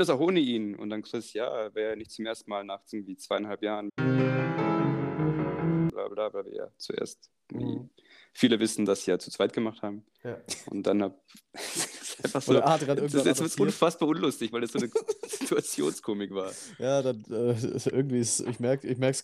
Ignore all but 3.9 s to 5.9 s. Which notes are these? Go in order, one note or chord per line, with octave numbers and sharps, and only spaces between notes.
C3 D#3
G3 C4
E3
G#3 C#4 E4 A4
F#2 C#3
C#3 F#3
C#2 D#3
C#3 F#3 A#3
F#2 E3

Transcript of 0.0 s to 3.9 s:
das auch ohne ihn. Und dann Chris, ja, wäre ja nicht zum ersten Mal nach irgendwie zweieinhalb Jahren,